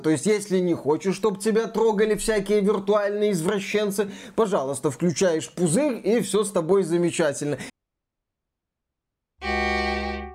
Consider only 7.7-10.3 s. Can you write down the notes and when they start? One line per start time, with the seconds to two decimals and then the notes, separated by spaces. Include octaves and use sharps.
9.41 C#2 F#4 G4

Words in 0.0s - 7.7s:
То есть, если не хочешь, чтобы тебя трогали всякие виртуальные извращенцы, пожалуйста, включи включаешь пузырь, и все с тобой замечательно.